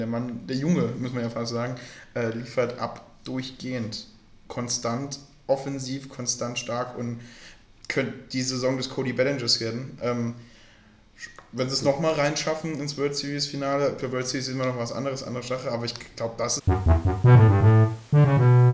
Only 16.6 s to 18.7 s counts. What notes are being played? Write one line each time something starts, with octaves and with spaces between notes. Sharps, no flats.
F#2
E2
F#2
B2
A2
G2
A2
D3
C#3
B2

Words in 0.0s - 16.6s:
Der Mann, der Junge, muss man ja fast sagen, äh, liefert ab durchgehend. Konstant, offensiv, konstant stark und könnte die Saison des Cody Bellingers werden. Ähm, wenn sie es nochmal reinschaffen ins World Series Finale, für World Series ist immer noch was anderes, andere Sache, aber ich glaube,